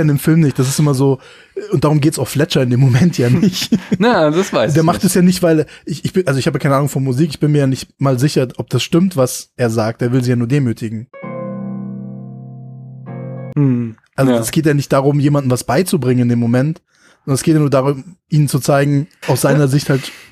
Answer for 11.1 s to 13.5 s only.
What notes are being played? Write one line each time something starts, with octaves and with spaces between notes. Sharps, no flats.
C#5
C3 E3 G3 A#3 C5
C3 F3 A#3 C#4 C#5
C#5